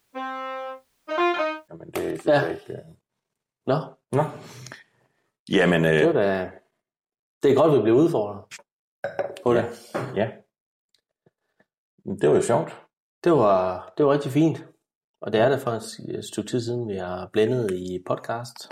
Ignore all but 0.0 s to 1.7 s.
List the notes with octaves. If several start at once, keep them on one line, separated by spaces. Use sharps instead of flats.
C4
D#4
F4
F4
D#4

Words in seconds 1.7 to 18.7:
jeg, men det synes Ja. jeg ikke. Øh. nå, Nå. Jamen, det var øh, da... Det er godt, vi bliver udfordret på det. ja. Det var jo sjovt. Det var, det var rigtig fint. Og det er det for et stykke tid siden, vi har blændet i podcast.